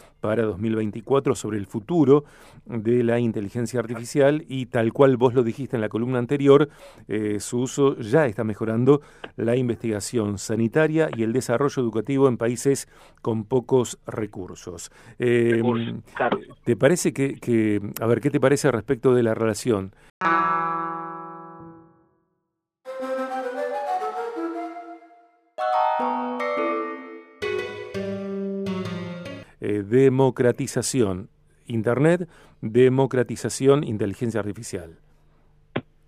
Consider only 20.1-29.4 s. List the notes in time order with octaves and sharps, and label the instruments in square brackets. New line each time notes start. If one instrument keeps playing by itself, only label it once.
[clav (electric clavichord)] E3 F#3
[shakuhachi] C5
C4
C4
G5
B4
D5
G#5
F#5
A4
A#4
E4
F5
[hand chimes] D#5 F#5 C#6 E6 F#6
G5 A5 A#5 C#6 D#6
B3 B4 G#5 C#6
D5 D6 E6 A#6 C7 C#7
C4 E4 A4
[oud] F#4 G#4 B4
B4
G3
F#3
F3
C#4